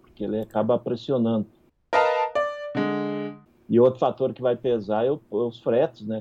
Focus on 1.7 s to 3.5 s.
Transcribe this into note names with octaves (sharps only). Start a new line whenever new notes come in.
A#4 B4 D#5 F5 A5 A#5
D5
D3 G#3